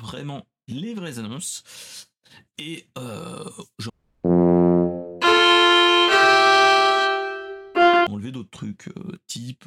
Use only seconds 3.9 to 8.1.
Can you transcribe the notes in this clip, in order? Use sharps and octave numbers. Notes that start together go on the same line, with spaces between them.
F2
F4 A4
G4 E5
F4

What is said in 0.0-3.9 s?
vraiment les vraies annonces. Et euh, j'ai